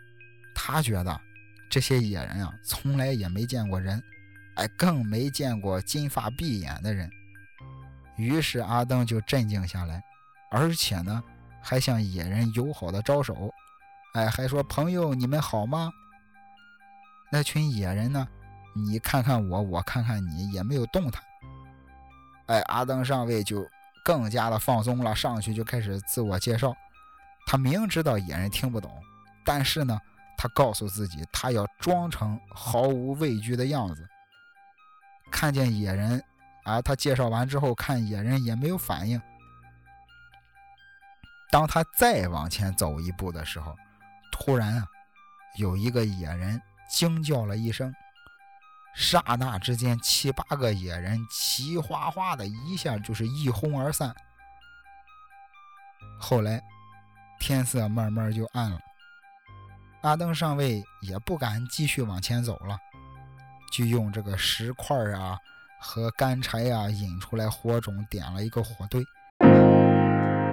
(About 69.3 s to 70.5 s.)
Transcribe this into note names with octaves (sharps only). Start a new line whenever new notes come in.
G#2 D#3 C4 F4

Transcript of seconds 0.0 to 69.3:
他觉得这些野人啊，从来也没见过人，哎，更没见过金发碧眼的人。于是阿登就镇静下来，而且呢，还向野人友好的招手，哎，还说：“朋友，你们好吗？”那群野人呢，你看看我，我看看你，也没有动弹。哎，阿登上尉就更加的放松了，上去就开始自我介绍。他明知道野人听不懂，但是呢，他告诉自己，他要装成毫无畏惧的样子。看见野人。啊！他介绍完之后，看野人也没有反应。当他再往前走一步的时候，突然啊，有一个野人惊叫了一声，刹那之间，七八个野人齐哗哗的一下就是一哄而散。后来天色慢慢就暗了，阿登上尉也不敢继续往前走了，就用这个石块啊。和干柴呀，引出来火种，点了一个火堆，